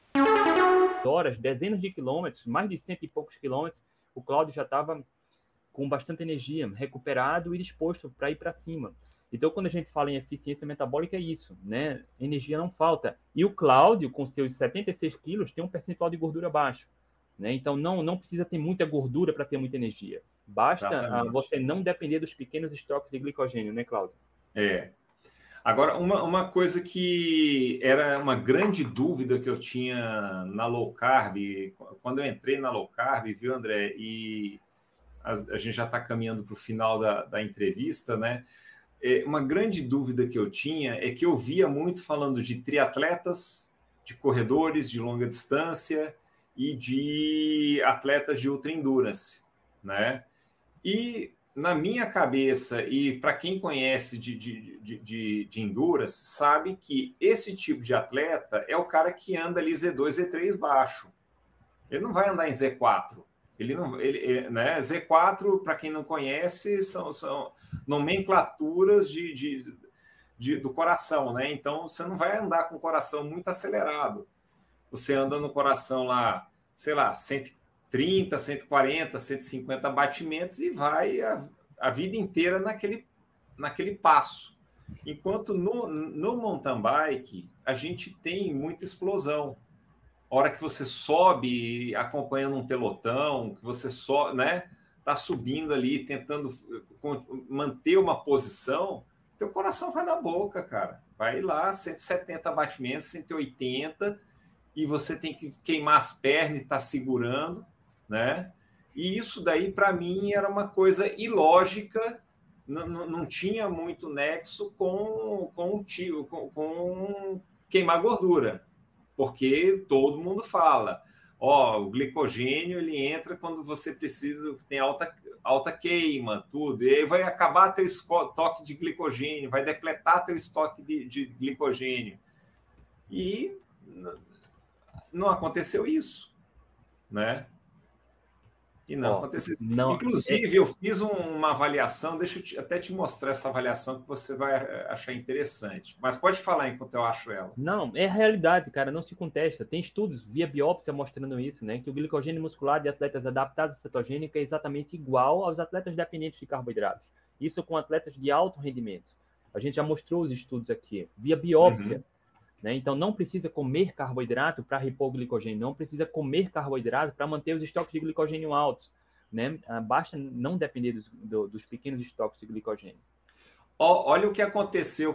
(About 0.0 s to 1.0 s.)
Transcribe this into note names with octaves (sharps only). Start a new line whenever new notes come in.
C#4
A4
G#4
E4
F#4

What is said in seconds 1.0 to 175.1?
horas, dezenas de quilômetros, mais de cento e poucos quilômetros, o Cláudio já estava com bastante energia, recuperado e disposto para ir para cima. Então, quando a gente fala em eficiência metabólica, é isso, né? Energia não falta. E o Cláudio, com seus 76 quilos, tem um percentual de gordura baixo. Né? Então, não, não precisa ter muita gordura para ter muita energia. Basta uh, você não depender dos pequenos estoques de glicogênio, né, Cláudio? É. Agora, uma, uma coisa que era uma grande dúvida que eu tinha na low carb, quando eu entrei na low carb, viu, André? E a, a gente já está caminhando para o final da, da entrevista, né? É, uma grande dúvida que eu tinha é que eu via muito falando de triatletas, de corredores de longa distância e de atletas de ultra endurance, né? E na minha cabeça, e para quem conhece de, de, de, de, de endurance, sabe que esse tipo de atleta é o cara que anda ali Z2, Z3 baixo. Ele não vai andar em Z4. Ele não, ele, né? Z4, para quem não conhece, são, são nomenclaturas de, de, de, do coração, né? Então você não vai andar com o coração muito acelerado. Você anda no coração lá, sei lá, 130, 140, 150 batimentos e vai a, a vida inteira naquele, naquele passo. Enquanto no, no mountain bike, a gente tem muita explosão hora que você sobe acompanhando um pelotão, que você só, né, tá subindo ali tentando manter uma posição, teu coração vai na boca, cara. Vai lá, 170 batimentos, 180, e você tem que queimar as pernas e tá segurando, né? E isso daí, para mim, era uma coisa ilógica, não, não, tinha muito nexo com, com o tio, com, com queimar gordura porque todo mundo fala. Ó, o glicogênio ele entra quando você precisa, tem alta, alta queima, tudo. E aí vai acabar teu estoque de glicogênio, vai depletar teu estoque de, de glicogênio. E não aconteceu isso, né? E não aconteceu. Não, Inclusive, eu fiz uma avaliação, deixa eu te, até te mostrar essa avaliação que você vai eh, achar interessante. Mas pode falar enquanto eu acho ela. Não, é a realidade, cara, não se contesta. Tem estudos via biópsia mostrando isso, né? Que o glicogênio muscular de atletas adaptados à cetogênica é exatamente igual aos atletas dependentes de carboidratos. Isso com atletas de alto rendimento. A gente já mostrou os estudos aqui, via biópsia. Uhum. Né? Então, não precisa comer carboidrato para repor o glicogênio, não precisa comer carboidrato para manter os estoques de glicogênio altos. Né? Ah, basta não depender dos, do, dos pequenos estoques de glicogênio. Olha o que aconteceu